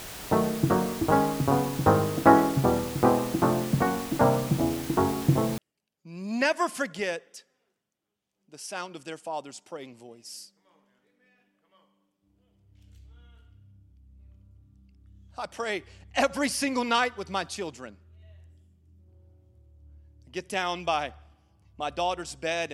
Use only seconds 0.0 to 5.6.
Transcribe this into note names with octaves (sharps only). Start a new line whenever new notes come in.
D#3 F#3 A3
D3 F#3 A#3 D#4
D#3 G#3 C#4
C#3 F#3 B3
G#2 D#3 G3 C4 E4
E3 G#3 C#4 F#4 A4
E2 B2 G3
B2 G#3 C4 E4 G4
C3 F3 A3 D4
F#3 A#3 C#4 F#4
C3 D#3 G3 A#3 D4
E2 C#3 E3
F#2 C#3 F#3 A3 C#4
C3 E3 A3